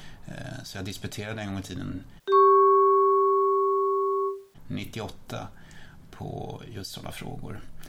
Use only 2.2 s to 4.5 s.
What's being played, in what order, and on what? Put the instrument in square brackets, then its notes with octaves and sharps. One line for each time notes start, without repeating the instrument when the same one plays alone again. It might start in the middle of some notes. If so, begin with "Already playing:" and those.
[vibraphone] G4 C#6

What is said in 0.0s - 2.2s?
Eh, så jag disputerade en gång i tiden